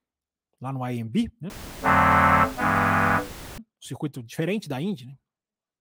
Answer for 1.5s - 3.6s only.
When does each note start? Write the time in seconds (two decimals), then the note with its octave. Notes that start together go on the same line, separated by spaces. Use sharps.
1.83 F2 D3 F#3 A3 C4
2.57 G2 E3 G#3 B3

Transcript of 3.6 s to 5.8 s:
Um circuito diferente da Indy, né?